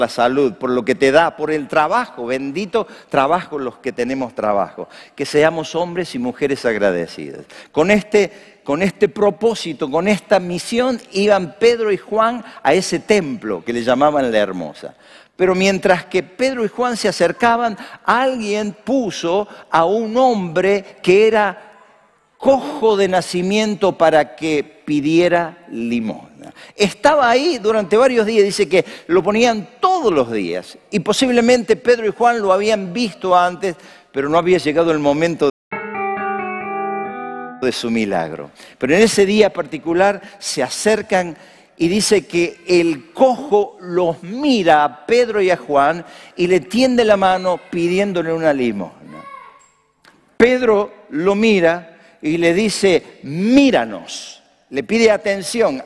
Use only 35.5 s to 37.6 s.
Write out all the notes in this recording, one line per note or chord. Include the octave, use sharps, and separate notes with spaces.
G#3 A4
G4
G#3 G4
F#4
E3 G4
B3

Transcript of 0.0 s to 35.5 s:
la salud, por lo que te da, por el trabajo, bendito trabajo los que tenemos trabajo, que seamos hombres y mujeres agradecidos. Con este, con este propósito, con esta misión, iban Pedro y Juan a ese templo que le llamaban la Hermosa. Pero mientras que Pedro y Juan se acercaban, alguien puso a un hombre que era cojo de nacimiento para que pidiera limosna. Estaba ahí durante varios días, dice que lo ponían todos los días y posiblemente Pedro y Juan lo habían visto antes, pero no había llegado el momento